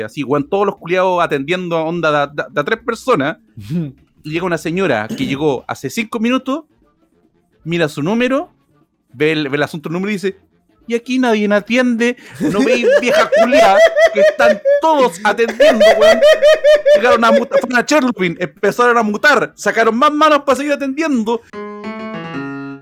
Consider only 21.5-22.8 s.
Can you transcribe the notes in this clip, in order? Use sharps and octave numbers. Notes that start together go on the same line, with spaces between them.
G#3
A3
A3
E3
E3
C#3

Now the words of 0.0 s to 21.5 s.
así, weón, todos los culiados atendiendo a onda de, de- de a tres personas, llega una señora que llegó hace cinco minutos, mira su número, ve el, ve el asunto del número y dice, y aquí nadie me atiende, no veis vieja culiada, que están todos atendiendo, weón. Llegaron a mutar, fueron a Chernobyl, empezaron a mutar, sacaron más manos para seguir atendiendo,